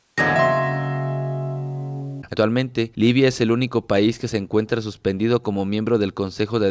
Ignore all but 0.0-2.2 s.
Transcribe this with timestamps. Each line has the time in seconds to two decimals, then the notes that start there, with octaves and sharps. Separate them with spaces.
0.18 G#1 E2 D3 F#3 G#3 A#3 G#6 A#6
0.36 C#3 E5 C6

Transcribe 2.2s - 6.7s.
Actualmente, Libia es el único país que se encuentra suspendido como miembro del Consejo de